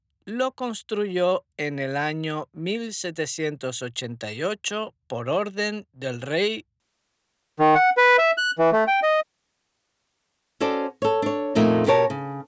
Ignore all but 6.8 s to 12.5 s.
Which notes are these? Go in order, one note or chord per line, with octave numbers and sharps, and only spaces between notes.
D#3
F#5
B4
E5
F#6
E3
A3
G5
D#5
C#4 F#4 A4 C5 D5
A4 C#5
D4 C#5
F2 A#2 A3 A#3 D#4
B2 G4 A#4 C#5 A5
C#3